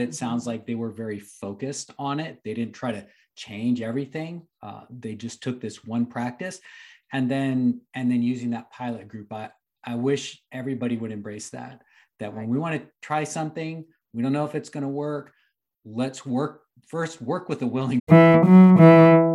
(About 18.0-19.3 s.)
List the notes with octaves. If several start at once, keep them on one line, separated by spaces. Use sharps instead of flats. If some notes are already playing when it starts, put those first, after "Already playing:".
E3
F#3
E3